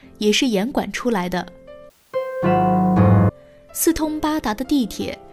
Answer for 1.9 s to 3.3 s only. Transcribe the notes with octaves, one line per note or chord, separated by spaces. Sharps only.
C5
G#1 F#3 F4 E5 B5 E7
A1 F2 G#2 G#3 D#5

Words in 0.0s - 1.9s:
也是严管出来的。